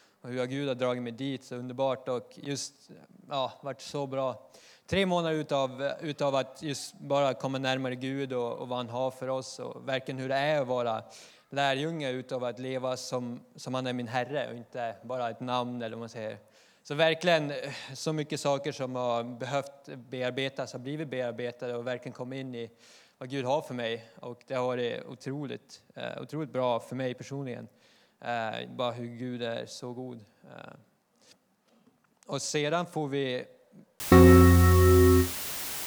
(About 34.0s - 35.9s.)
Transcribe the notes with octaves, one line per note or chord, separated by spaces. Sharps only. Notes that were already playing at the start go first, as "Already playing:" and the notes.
F2 C4 F#4 C#6 E6 A#6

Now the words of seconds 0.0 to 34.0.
Och hur Gud har dragit mig dit, så underbart och just ja, varit så bra. Tre månader utav, utav att just bara komma närmare Gud och, och vad han har för oss och verkligen hur det är att vara lärjunge utav att leva som, som han är min Herre och inte bara ett namn eller vad man säger så verkligen eh, så mycket saker som har behövt bearbetas har blivit bearbetade och verkligen kommit in i vad Gud har för mig. Och det har varit otroligt, eh, otroligt bra för mig personligen. Eh, bara hur Gud är så god. Och sedan får vi,